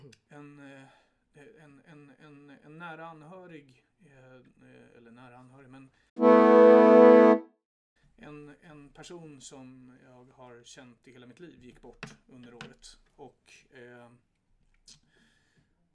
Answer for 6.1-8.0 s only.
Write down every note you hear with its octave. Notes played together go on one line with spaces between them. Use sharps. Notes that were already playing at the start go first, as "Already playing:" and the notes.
A3 B3 E4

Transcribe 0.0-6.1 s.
en, eh, en, en, en, en nära anhörig, eh, eh, eller nära anhörig, men